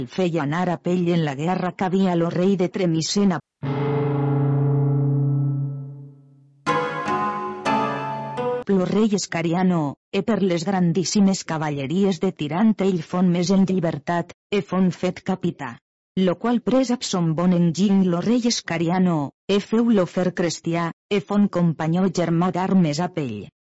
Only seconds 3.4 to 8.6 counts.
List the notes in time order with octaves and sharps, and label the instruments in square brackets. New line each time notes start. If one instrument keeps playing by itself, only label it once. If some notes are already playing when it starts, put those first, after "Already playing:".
[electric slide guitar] C#3 C4 D4 E4 G#4 A4
[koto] F4 G#4 B4 C#5
G#3 F#4
C#3 G3 A3 G#4 D5 A5
B3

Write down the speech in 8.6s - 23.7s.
plo rei Escariano, e per les grandíssimes cavalleries de tirant ell fon més en llibertat, e fon fet capità. Lo qual pres ab son bon enginy lo rei Escariano, e feu-lo fer cristià, e fon companyó germà d'armes a pell.